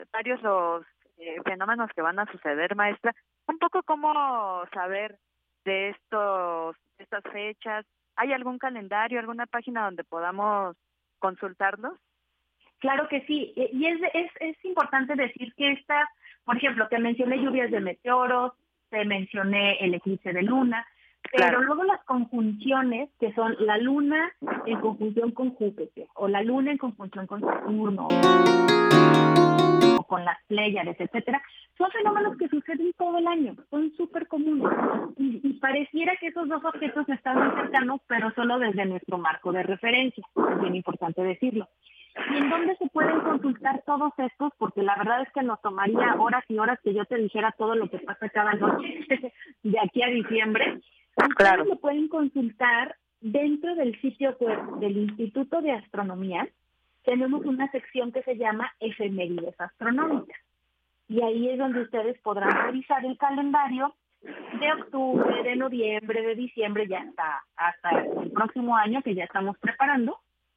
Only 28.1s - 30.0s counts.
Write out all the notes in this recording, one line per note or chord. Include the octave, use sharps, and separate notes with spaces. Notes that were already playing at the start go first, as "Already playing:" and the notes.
Already playing: F3 A#3 C#4 G#4
F#4
A#4
G#4
D#3 A#3 C#4 F4 F#4
F#4
F4
F#4
A#3 C#4 F4 F5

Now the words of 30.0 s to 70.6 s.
o con las Pléyades, etcétera, son fenómenos que suceden todo el año, son súper comunes. Y, y pareciera que esos dos objetos están muy cercanos, pero solo desde nuestro marco de referencia, es bien importante decirlo. ¿Y en dónde se pueden consultar todos estos? Porque la verdad es que nos tomaría horas y horas que yo te dijera todo lo que pasa cada noche de aquí a diciembre. Claro. Ustedes lo pueden consultar dentro del sitio web del Instituto de Astronomía. Tenemos una sección que se llama Efemérides Astronómicas. Y ahí es donde ustedes podrán revisar el calendario de octubre, de noviembre, de diciembre, ya hasta, hasta el próximo año que ya estamos preparando